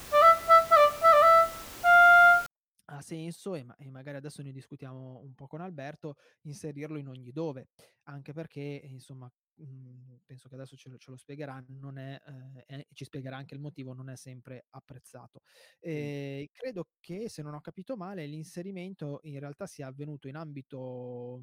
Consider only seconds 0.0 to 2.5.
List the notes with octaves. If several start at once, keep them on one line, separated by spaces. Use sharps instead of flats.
D5
E5
E5
E5
D5
E5
D5
E5
F5